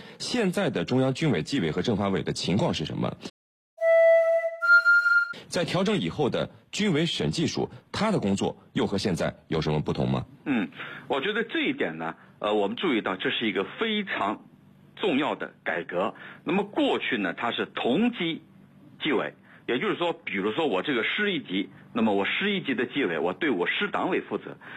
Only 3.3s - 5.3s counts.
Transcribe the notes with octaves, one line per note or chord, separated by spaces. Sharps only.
E5
F6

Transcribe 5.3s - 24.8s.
在调整以后的军委审计署，他的工作又和现在有什么？不同吗？嗯，我觉得这一点呢，呃，我们注意到这是一个非常重要的改革。那么过去呢，它是同级纪委，也就是说，比如说我这个师一级，那么我师一级的纪委，我对我师党委负责。